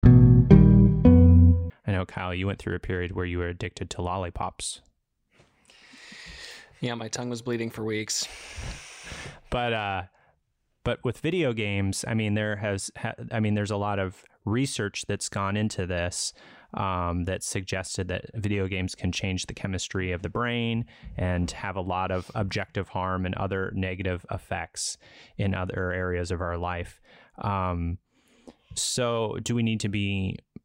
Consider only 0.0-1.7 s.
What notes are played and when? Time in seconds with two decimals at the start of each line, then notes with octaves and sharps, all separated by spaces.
0.03 A1 B2
0.51 A#1 D#3 G3
1.05 F2 B3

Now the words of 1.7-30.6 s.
I know, Kyle, you went through a period where you were addicted to lollipops. Yeah, my tongue was bleeding for weeks. But uh, but with video games, I mean, there has. Ha- I mean, there's a lot of research that's gone into this um, that suggested that video games can change the chemistry of the brain and have a lot of objective harm and other negative effects in other areas of our life. Um, so, do we need to be